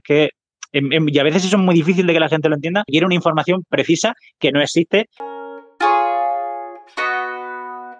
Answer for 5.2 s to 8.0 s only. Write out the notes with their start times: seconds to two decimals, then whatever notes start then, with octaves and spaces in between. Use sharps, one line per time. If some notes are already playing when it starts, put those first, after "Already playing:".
Already playing: C#4 A#4
5.80 F4 G#4 C#5
6.97 B3 F#4 B4 D#5